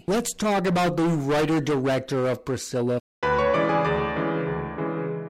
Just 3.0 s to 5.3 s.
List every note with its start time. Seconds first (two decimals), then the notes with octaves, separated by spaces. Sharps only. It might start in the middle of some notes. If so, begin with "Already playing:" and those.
3.23 D2 B4 B5
3.39 C#5 C#6
3.54 C#3 E3 G#3 D5 D6
3.69 G#4 G#5
3.85 D2 D5 D6
4.16 C#3 E3 G#3
4.47 D2
4.78 C#3 E3 G#3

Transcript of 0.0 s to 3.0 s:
Let's talk about the writer director of Priscilla.